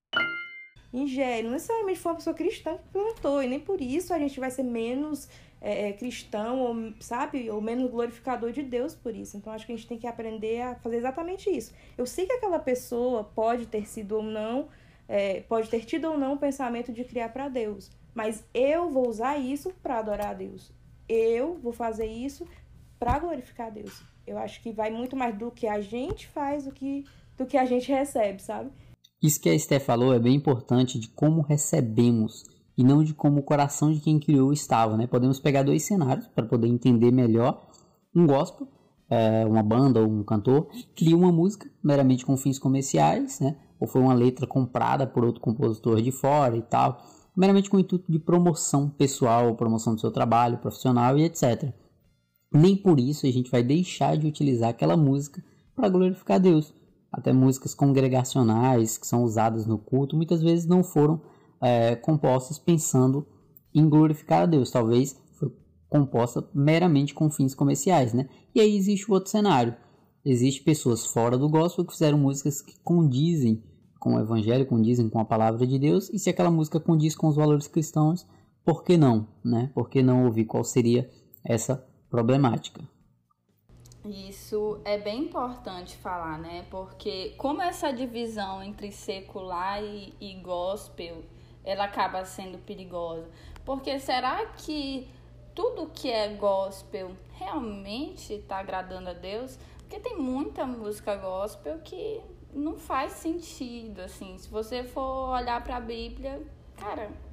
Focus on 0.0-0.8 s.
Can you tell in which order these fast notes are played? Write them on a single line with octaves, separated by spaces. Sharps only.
F#7 F6 C7